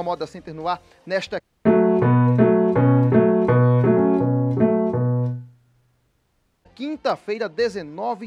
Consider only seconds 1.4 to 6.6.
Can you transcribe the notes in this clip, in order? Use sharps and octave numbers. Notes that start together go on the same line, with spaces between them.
F#3 A3
B2 B3
F#3 A3
B2 C#4
F#3 A3
B2
F#3 A3
C#4
B2
F#3 A3
B2